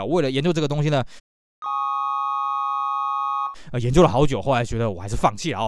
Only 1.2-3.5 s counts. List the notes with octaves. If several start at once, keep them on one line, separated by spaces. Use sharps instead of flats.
G#5 C#6 D#6